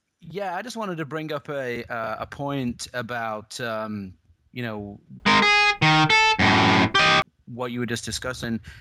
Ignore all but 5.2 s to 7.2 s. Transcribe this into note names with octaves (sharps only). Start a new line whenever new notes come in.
G#3 A#4
G#4
D#3
A4
F#2 A2
G4 D#5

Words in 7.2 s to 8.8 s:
what you were just discussing.